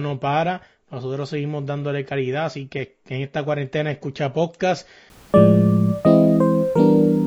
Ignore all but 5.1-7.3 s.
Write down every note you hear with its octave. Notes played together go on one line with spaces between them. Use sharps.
A2 F3 G#3 D5
E3 G#3 C4 E4 D#5
C5
E3 G3 B3 D4 A#4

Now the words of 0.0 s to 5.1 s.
no para. Nosotros seguimos dándole calidad, así que en esta cuarentena escucha podcast